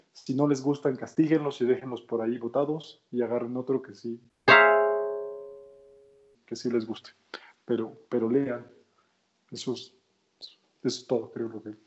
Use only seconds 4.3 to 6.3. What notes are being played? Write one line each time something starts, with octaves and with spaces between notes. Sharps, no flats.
G#4 C5 C#5 E5 F5 A#5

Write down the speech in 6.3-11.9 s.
que sí les guste. Pero, pero lean. Eso es, eso es todo, creo lo que